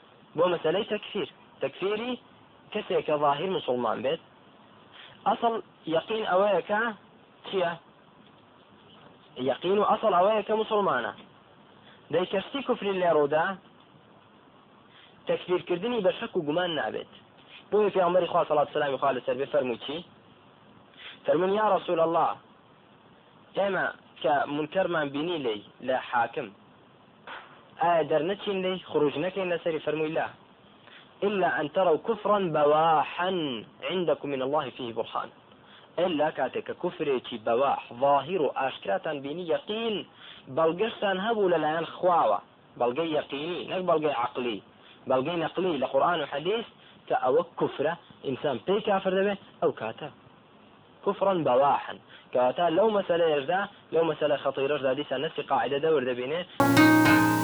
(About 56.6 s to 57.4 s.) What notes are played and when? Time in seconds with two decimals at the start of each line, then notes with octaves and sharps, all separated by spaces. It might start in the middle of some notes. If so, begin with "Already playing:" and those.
Already playing: A#2 F3 C#4
56.77 D#4
57.05 A#2 F3 G#3 D#4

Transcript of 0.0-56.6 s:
بۆ مەسئلەی تەکفیر. تەکفیری کەسێکە ظاهر مسلمان بێت. ئەسڵ یقین ئەوەیەکە چییە؟ یقین و ئەسڵ ئەوەیەکە مسلمانە. دەی کەستی کوفری لێڕوودا تەکفیرکردنی بە شەک و گومان نابێت. بۆی پێغمبەری خوا سەڵات سلامی خوا لەسەر بێ فەرمووی چی؟ فەرمون یا رسول الله ئێمە کە منکەرمان بینی لی لە حاکم ئایا دەرنەچین لی خروج نەکەین لەسەری فەرمووی لا إلا أن تروا كفرا بواحا عندكم من الله فيه برهان. إلا كاتك كفرێکی بەواح ظاهر و ئاشکراتان بینی یقین بەڵگەشتان هەبوو لەلایەن خواوە بەڵگەی یقینی نەک بەڵگەی عقلی بەڵگەی نەقلی لە قورآن و حەدیث کە ئەوە کوفرە ئینسان پێی کافر دەبێت ئەو کاتە كفرا بواحا. كواتا لو مسألة يجدا لو مسألة خطيرة يجدا ديسا نفس قاعدة دور دبينة